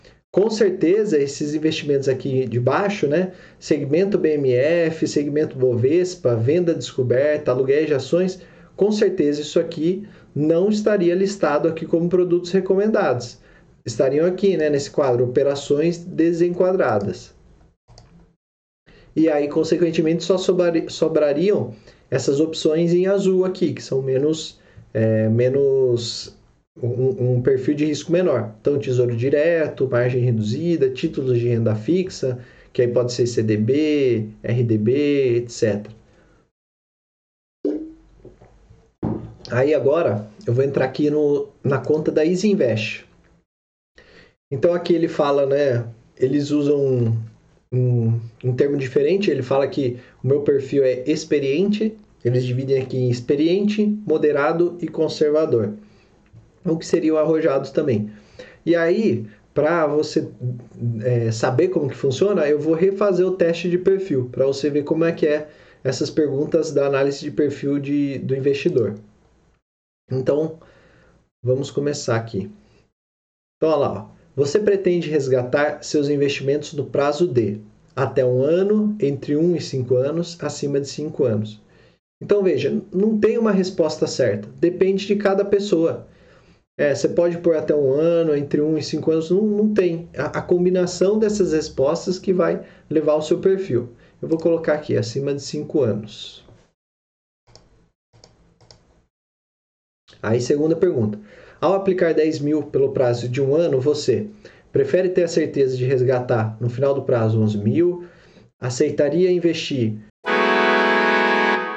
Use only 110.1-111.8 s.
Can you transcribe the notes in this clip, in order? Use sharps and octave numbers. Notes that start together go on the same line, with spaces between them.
F#3 G#3 A3 B3 E4 B4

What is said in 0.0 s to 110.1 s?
com certeza esses investimentos aqui de baixo, né? Segmento BMF, segmento Bovespa, venda descoberta, aluguéis de ações, com certeza isso aqui não estaria listado aqui como produtos recomendados. Estariam aqui, né, nesse quadro, operações desenquadradas. E aí, consequentemente, só sobrariam essas opções em azul aqui, que são menos, é, menos um, um, perfil de risco menor. Então, tesouro direto, margem reduzida, títulos de renda fixa, que aí pode ser CDB, RDB, etc. Aí agora eu vou entrar aqui no, na conta da Easy Invest. Então aqui ele fala, né? Eles usam um, um, um termo diferente. Ele fala que o meu perfil é experiente. Eles dividem aqui em experiente, moderado e conservador o que seriam arrojados também. E aí, para você é, saber como que funciona, eu vou refazer o teste de perfil, para você ver como é que é essas perguntas da análise de perfil de, do investidor. Então, vamos começar aqui. Então, olha lá. Ó. Você pretende resgatar seus investimentos no prazo de até um ano, entre 1 um e 5 anos, acima de 5 anos. Então, veja, não tem uma resposta certa. Depende de cada pessoa. É, você pode pôr até um ano, entre um e cinco anos, não, não tem. A, a, combinação dessas respostas que vai levar o seu perfil. Eu vou colocar aqui, acima de cinco anos. Aí, segunda pergunta. Ao aplicar 10 mil pelo prazo de um ano, você prefere ter a certeza de resgatar no final do prazo 11 mil, aceitaria investir